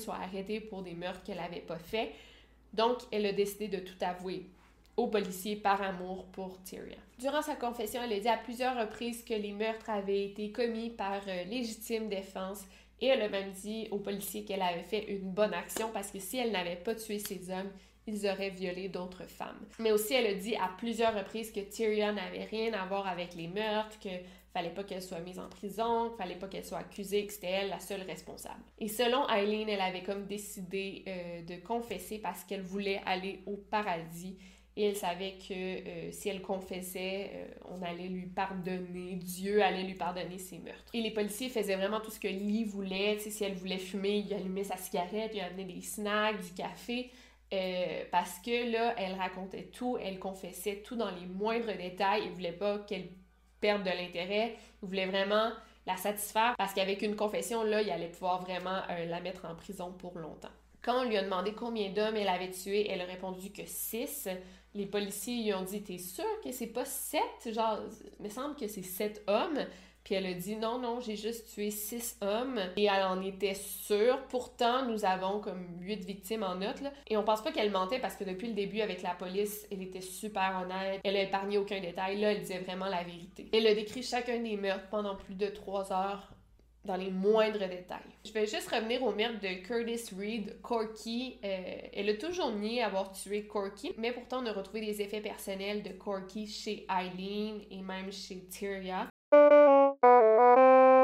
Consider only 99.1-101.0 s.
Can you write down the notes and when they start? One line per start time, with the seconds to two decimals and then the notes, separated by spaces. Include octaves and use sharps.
99.32 D4
99.50 D4
99.68 C#4
100.03 B3
100.20 A3
100.38 B3
100.56 C4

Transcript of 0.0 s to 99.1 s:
soit arrêtée pour des meurtres qu'elle avait pas fait. Donc, elle a décidé de tout avouer au policier par amour pour Tyria. Durant sa confession, elle a dit à plusieurs reprises que les meurtres avaient été commis par euh, légitime défense et elle a même dit au policier qu'elle avait fait une bonne action parce que si elle n'avait pas tué ces hommes, ils auraient violé d'autres femmes. Mais aussi, elle a dit à plusieurs reprises que Tyria n'avait rien à voir avec les meurtres, que fallait pas qu'elle soit mise en prison, qu'il fallait pas qu'elle soit accusée, que c'était elle la seule responsable. Et selon Eileen, elle avait comme décidé euh, de confesser parce qu'elle voulait aller au paradis et elle savait que euh, si elle confessait, euh, on allait lui pardonner, Dieu allait lui pardonner ses meurtres. Et les policiers faisaient vraiment tout ce que Lee voulait. Si elle voulait fumer, il allumait sa cigarette, il amenait des snacks, du café. Euh, parce que là, elle racontait tout, elle confessait tout dans les moindres détails. Il voulait pas qu'elle perde de l'intérêt. Il voulait vraiment la satisfaire parce qu'avec une confession, là, il allait pouvoir vraiment la mettre en prison pour longtemps. Quand on lui a demandé combien d'hommes elle avait tué, elle a répondu que six les policiers lui ont dit T'es sûr que c'est pas sept? Genre, il me semble que c'est sept hommes. Puis elle a dit non, non, j'ai juste tué six hommes. Et elle en était sûre. Pourtant, nous avons comme huit victimes en note. Et on pense pas qu'elle mentait parce que depuis le début avec la police, elle était super honnête. Elle a épargné aucun détail. Là, elle disait vraiment la vérité. Elle a décrit chacun des meurtres pendant plus de trois heures dans les moindres détails. Je vais juste revenir au meurtre de Curtis Reed, Corky. Euh, elle a toujours nié avoir tué Corky, mais pourtant on a retrouvé des effets personnels de Corky chez Eileen et même chez Tyria.